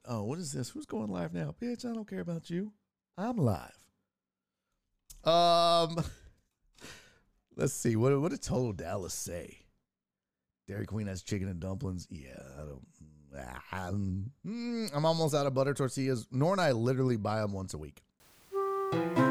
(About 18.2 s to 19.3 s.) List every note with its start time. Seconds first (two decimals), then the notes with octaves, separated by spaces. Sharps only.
18.53 G4
18.92 E3 F3
19.16 C#3 C4 E4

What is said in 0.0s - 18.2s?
Oh, what is this? Who's going live now? Bitch, I don't care about you. I'm live. Um, let's see. What what did Total Dallas say? Dairy Queen has chicken and dumplings. Yeah, I don't. I'm, mm, I'm almost out of butter tortillas. Nor and I literally buy them once a week.